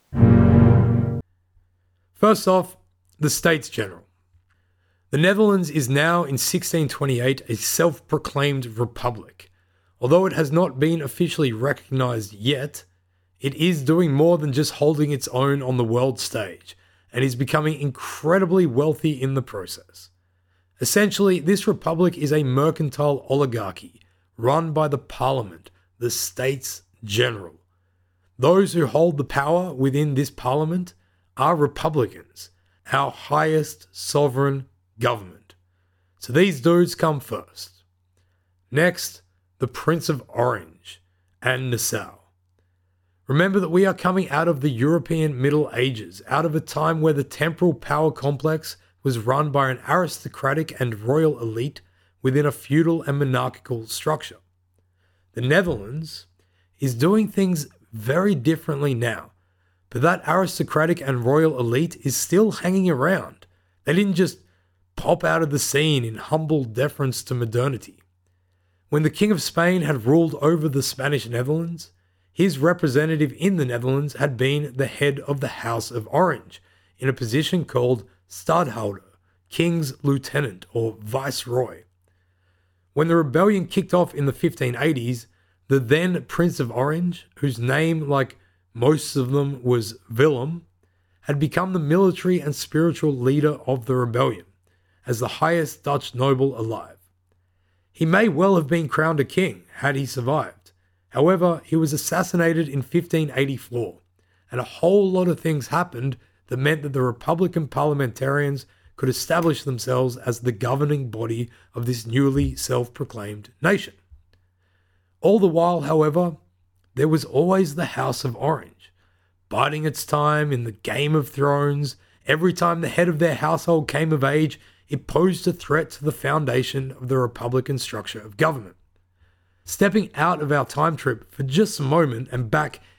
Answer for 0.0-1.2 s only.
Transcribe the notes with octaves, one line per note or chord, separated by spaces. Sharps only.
F#1 A#2 C#3 E3 G3 A#3